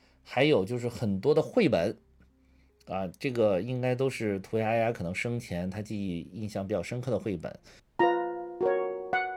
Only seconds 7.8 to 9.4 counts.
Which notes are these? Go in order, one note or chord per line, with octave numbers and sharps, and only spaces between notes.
F4 B4 A#5
F#4 A#4 C#5
F#5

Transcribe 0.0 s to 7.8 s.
还有就是很多的绘本，啊，这个应该都是涂鸦丫可能生前他记忆印象比较深刻的绘本。